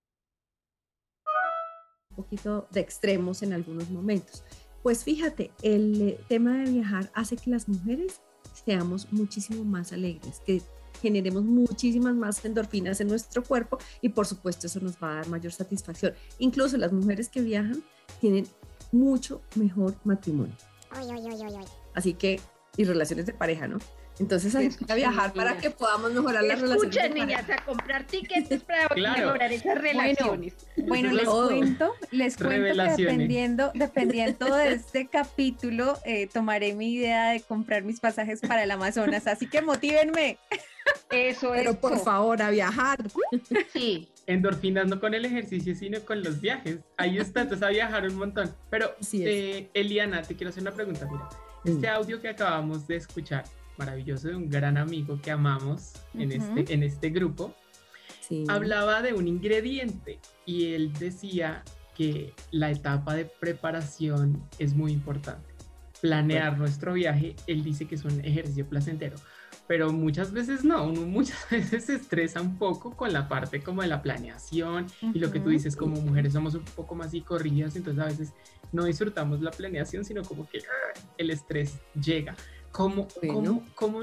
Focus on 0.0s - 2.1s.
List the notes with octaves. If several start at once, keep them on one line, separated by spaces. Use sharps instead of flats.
D#5
F#5
E5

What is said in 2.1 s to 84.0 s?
poquito de extremos en algunos momentos. Pues fíjate, el eh, tema de viajar hace que las mujeres seamos muchísimo más alegres, que generemos muchísimas más endorfinas en nuestro cuerpo y por supuesto eso nos va a dar mayor satisfacción. Incluso las mujeres que viajan tienen mucho mejor matrimonio. Así que, y relaciones de pareja, ¿no? Entonces hay que viajar para que podamos mejorar las relaciones. Escuchen, niñas, a comprar tickets para mejorar esas relaciones. Bueno, les cuento, les cuento que dependiendo, dependiendo de este capítulo, eh, tomaré mi idea de comprar mis pasajes para el Amazonas. Así que motívenme. Eso Pero por favor, a viajar. Sí. Endorfinas no con el ejercicio, sino con los viajes. Ahí está, entonces a viajar un montón. Pero, eh, Eliana, te quiero hacer una pregunta. Mira, este audio que acabamos de escuchar, maravilloso de un gran amigo que amamos en, este, en este grupo, hablaba de un ingrediente y él decía que la etapa de preparación es muy importante. Planear nuestro viaje, él dice que es un ejercicio placentero, pero muchas veces no, uno muchas veces se estresa un poco con la parte como de la planeación y lo que tú dices, como mujeres somos un poco más psicorrígidas, entonces a veces no disfrutamos la planeación, sino como que ¡ah! el estrés llega. ¿Cómo, cómo,